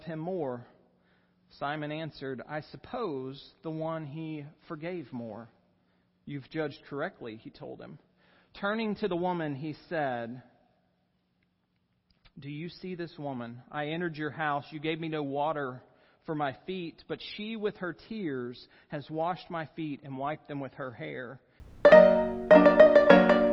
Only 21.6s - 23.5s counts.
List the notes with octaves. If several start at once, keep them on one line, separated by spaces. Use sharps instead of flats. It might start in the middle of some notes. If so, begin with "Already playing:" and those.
D5
F#3 A#3 D#5
F#3 A#3 D4 D#5
D5
D#5
D5
F#3 A#3 D4 C#5
D5